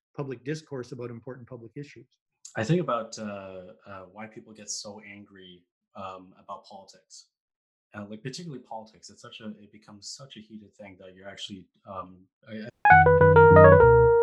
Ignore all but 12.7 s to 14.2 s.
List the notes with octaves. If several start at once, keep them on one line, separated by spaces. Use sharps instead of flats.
G#5
F2 D#3 F#5
B4
F#2 D#3 B4
A#4
F#2 D#3
D#5
C#5
B4
C#2 B2 A#4